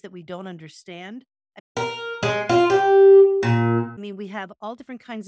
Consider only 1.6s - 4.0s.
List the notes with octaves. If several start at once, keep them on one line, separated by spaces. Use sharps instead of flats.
A#4
G#3
F4
G4
A#2